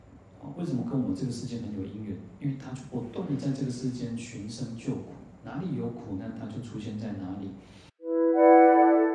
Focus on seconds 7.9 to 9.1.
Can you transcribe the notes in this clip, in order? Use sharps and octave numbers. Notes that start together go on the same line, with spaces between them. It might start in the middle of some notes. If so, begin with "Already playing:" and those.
E4 B4
E4 B4 D5 F#5
E4 A4